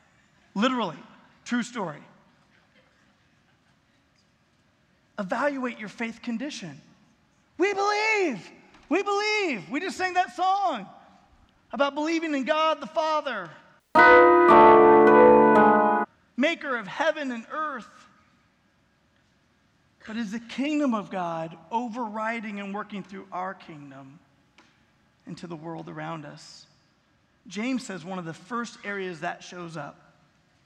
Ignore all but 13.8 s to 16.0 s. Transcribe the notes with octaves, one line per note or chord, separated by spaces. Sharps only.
D#4 F4 B4
D3 A3 D6
B4
G#3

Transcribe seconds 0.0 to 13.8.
Literally, true story. Evaluate your faith condition. We believe. We believe. We just sang that song about believing in God the Father,